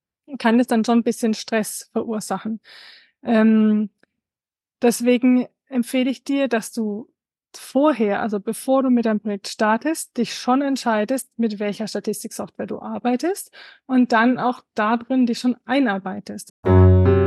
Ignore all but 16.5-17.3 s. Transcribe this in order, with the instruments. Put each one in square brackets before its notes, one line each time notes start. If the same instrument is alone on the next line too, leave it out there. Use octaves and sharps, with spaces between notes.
[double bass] F#2 [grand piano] F#3
[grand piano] C3